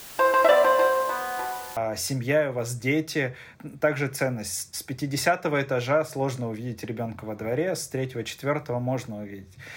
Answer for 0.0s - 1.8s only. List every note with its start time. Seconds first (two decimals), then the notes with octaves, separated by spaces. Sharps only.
0.19 E3 C5
0.34 C5
0.44 E5
0.49 B3 D5
0.64 C5
0.79 B2 C5
1.09 B3
1.39 B2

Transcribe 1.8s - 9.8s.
семья, у вас дети. Также ценность. С 50 этажа сложно увидеть ребенка во дворе, с 3-4 можно увидеть.